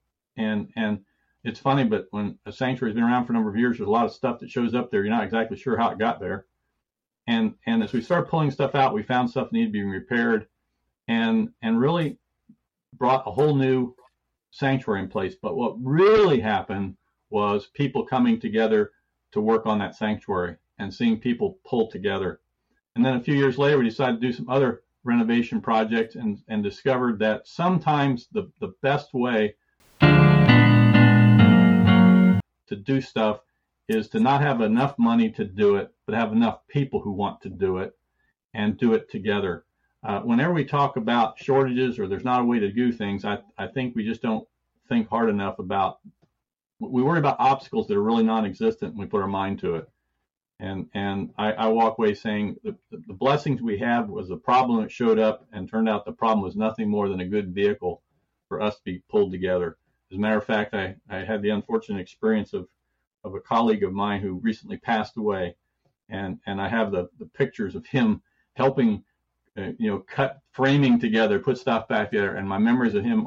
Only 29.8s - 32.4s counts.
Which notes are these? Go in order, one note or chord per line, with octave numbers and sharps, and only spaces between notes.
D2 D3 F3 G#3 D4
A#2 G#3 B3 D4
A#2 G#3 B3 D4
G#2 F#3 A#3
G#2 F#3 A#3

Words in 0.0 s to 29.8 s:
And and it's funny, but when a sanctuary has been around for a number of years, there's a lot of stuff that shows up there. You're not exactly sure how it got there. And and as we started pulling stuff out, we found stuff needed to be repaired, and and really brought a whole new sanctuary in place. But what really happened was people coming together to work on that sanctuary and seeing people pull together. And then a few years later, we decided to do some other renovation projects and, and discovered that sometimes the, the best way